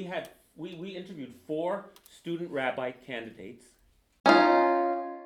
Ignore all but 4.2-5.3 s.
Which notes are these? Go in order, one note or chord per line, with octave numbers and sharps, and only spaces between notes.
C#4 D#4 F4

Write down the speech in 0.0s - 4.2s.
had we, we interviewed four student rabbi candidates